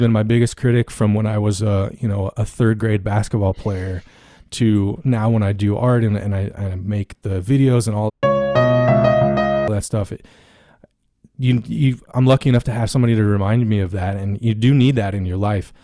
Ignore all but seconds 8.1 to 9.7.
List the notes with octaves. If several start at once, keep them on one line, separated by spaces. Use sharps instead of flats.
C#2 C#5
B2 D#5
C#2 E5
D#5
C#2
D#5